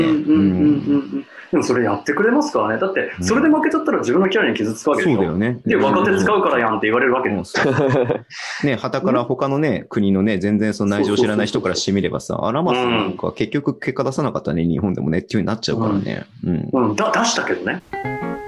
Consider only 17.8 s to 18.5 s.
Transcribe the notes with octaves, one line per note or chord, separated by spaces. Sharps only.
G4
C3 G#4
F3 A#3 C#4